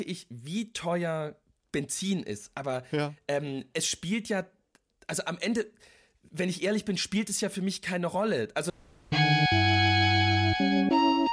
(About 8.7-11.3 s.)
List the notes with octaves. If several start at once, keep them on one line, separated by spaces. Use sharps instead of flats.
D3 D#3 F#5 G#5
G2 E4
G3 C#4
C#4 E4 A#5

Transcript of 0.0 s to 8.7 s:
ich, wie teuer Benzin ist. Aber ja. ähm, es spielt ja, also am Ende, wenn ich ehrlich bin, spielt es ja für mich keine Rolle. Also